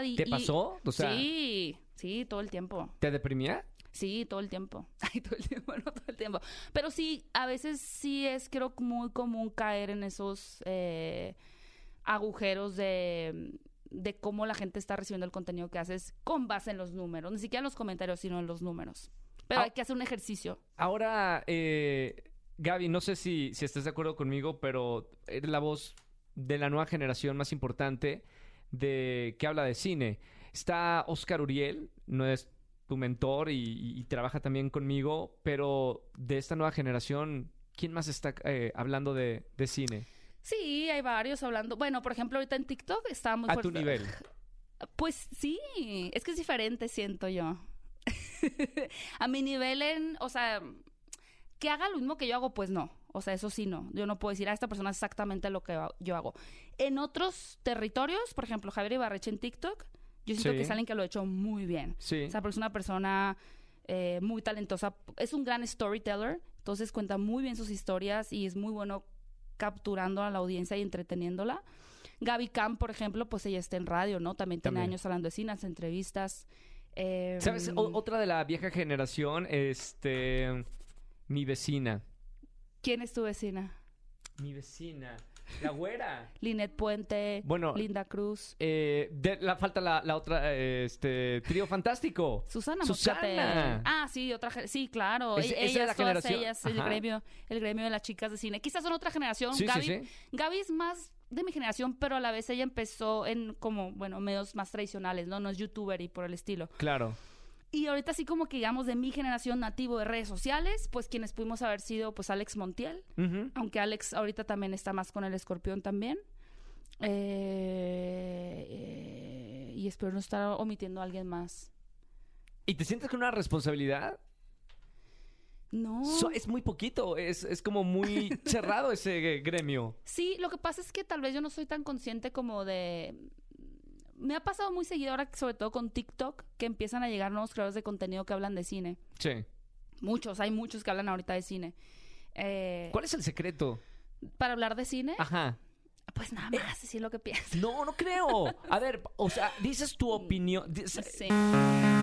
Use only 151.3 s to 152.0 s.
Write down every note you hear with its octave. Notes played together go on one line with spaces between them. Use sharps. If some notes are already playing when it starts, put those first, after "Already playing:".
Already playing: G#3
C#3
G#3